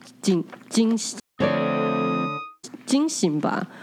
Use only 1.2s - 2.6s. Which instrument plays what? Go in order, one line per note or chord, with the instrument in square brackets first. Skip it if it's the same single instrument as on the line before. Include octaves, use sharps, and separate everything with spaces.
[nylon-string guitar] D3 C#5 D5 [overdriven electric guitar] F3 C4 [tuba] A3 [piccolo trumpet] D#6